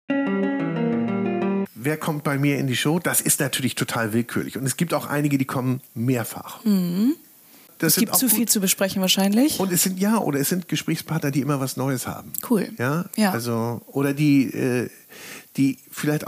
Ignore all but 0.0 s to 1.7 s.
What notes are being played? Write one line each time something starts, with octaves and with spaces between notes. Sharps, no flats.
C#4
G3
C#4
E3
A#3
A#2
G3
F4
G3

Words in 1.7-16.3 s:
wer kommt bei mir in die Show? Das ist natürlich total willkürlich. Und es gibt auch einige, die kommen mehrfach. Mhm. es gibt zu viel zu besprechen wahrscheinlich. Und es sind ja, oder es sind Gesprächspartner, die immer was Neues haben. Cool. Ja, ja. also oder die, äh, die vielleicht